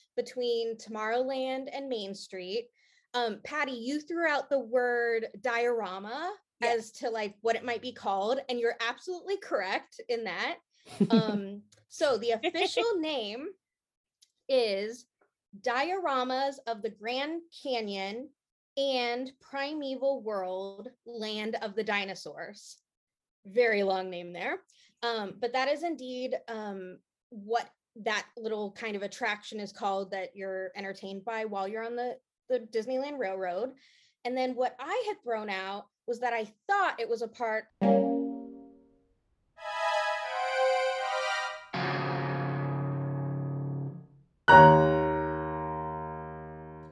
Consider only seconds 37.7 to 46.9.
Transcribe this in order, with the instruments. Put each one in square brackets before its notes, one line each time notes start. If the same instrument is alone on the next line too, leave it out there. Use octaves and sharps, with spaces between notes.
[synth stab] G3 A#3 C#4
[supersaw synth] D#5 E5 G#5 A5 B5 G#6
C5 F#5 G5 D7
D#5 G5 B5 D6 F6 A#6
[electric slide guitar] C#3 F3 F#4 F5
[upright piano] D#2 C#5 A#5 F#6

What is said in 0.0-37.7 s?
between Tomorrowland and Main Street. Um, Patty, you threw out the word diorama Yes. as to like what it might be called, and you're absolutely correct in that. Um, so the official name is Dioramas of the Grand Canyon and Primeval World Land of the Dinosaurs. Very long name there. Um, but that is indeed um, what that little kind of attraction is called that you're entertained by while you're on the, the Disneyland Railroad. And then what I had thrown out was that I thought it was a part